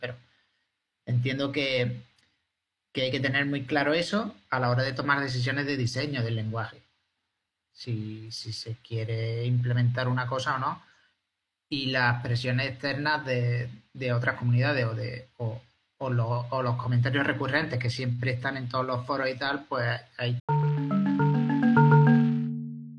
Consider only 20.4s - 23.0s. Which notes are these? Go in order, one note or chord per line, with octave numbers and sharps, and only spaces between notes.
D3
D3
C#4
G3
C#4
D3
A#3
C#4
A#3
D3
D3
A#3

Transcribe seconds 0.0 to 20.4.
Pero entiendo que, que hay que tener muy claro eso a la hora de tomar decisiones de diseño del lenguaje. Si, si se quiere implementar una cosa o no, y las presiones externas de, de otras comunidades o de, o, los comentarios recurrentes que siempre están en todos los foros y tal, pues hay